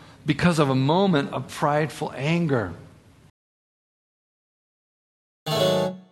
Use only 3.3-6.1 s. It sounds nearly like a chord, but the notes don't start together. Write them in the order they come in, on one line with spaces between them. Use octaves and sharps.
D#3 A3 G#2 F#3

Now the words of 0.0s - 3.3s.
because of a moment of prideful anger.